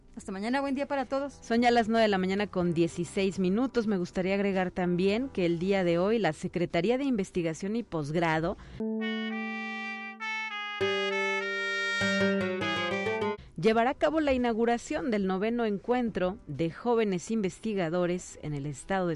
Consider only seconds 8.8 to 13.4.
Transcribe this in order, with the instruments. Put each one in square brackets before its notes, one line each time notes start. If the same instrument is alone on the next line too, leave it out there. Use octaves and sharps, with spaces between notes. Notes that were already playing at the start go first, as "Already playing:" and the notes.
Already playing: [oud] A3
[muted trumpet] F#4
G4
A4
G#4
[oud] G3 [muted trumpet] G#4
[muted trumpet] A4
A#4
[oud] G3
G3
F#3
[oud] E3 [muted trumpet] G#4
[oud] F3
[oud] G3 [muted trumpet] G4
[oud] A3
G#3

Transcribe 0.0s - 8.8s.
Hasta mañana, buen día para todos. Son ya las 9 de la mañana con 16 minutos. Me gustaría agregar también que el día de hoy la Secretaría de Investigación y Posgrado